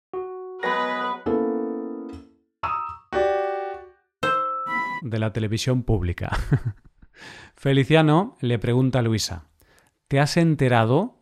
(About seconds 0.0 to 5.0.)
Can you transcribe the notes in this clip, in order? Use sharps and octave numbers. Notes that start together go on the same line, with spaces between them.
F#4
F#3 G#3 B3 B4 A#6
A#3 B3 C#4 E4 A4
A#5 C#6 D#6 E6
F#4 G4 D5
C5 E6
B5